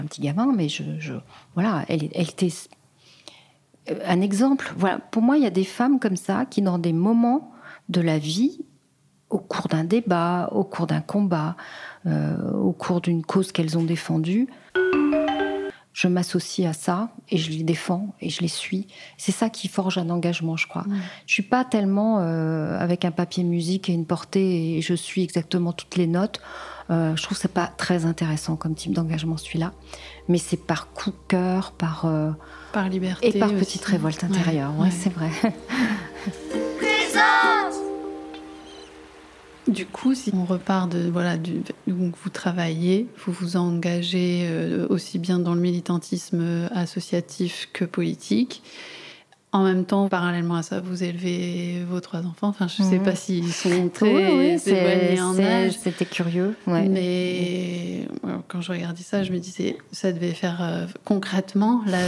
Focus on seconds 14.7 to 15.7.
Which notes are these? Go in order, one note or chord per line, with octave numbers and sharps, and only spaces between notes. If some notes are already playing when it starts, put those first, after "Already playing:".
F#4
D4
D#5
G5
G4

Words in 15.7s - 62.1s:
je m'associe à ça et je les défends et je les suis. C'est ça qui forge un engagement, je crois. Mmh. Je suis pas tellement euh, avec un papier musique et une portée et je suis exactement toutes les notes. Euh, je trouve que c'est pas très intéressant comme type d'engagement celui-là, mais c'est par coup de cœur, par euh, par liberté et par aussi. petite révolte intérieure. Ouais, ouais. c'est vrai. Du coup, si on repart de voilà, du, où vous travaillez, vous vous engagez euh, aussi bien dans le militantisme associatif que politique. En même temps, parallèlement à ça, vous élevez vos trois enfants. Enfin, je ne sais mmh. pas s'ils sont très oui, oui, éloignés en âge. C'était curieux. Ouais. Mais quand je regardais ça, je me disais, ça devait faire euh, concrètement